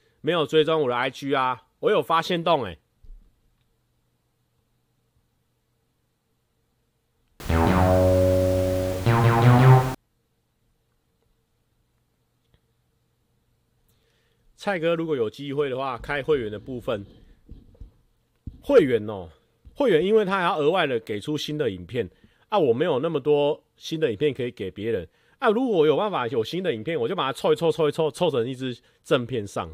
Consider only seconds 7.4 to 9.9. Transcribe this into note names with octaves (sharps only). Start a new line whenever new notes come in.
E2
F#2
A#2
A#2
B2
C3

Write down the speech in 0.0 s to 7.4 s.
没有追踪我的 IG 啊？我有发现动哎、欸。